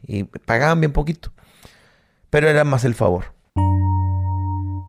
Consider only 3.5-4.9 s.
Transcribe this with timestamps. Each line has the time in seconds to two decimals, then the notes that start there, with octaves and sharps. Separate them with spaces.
3.56 F#2 D4 A#5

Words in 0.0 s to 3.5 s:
Y pagaban bien poquito. Pero era más el favor.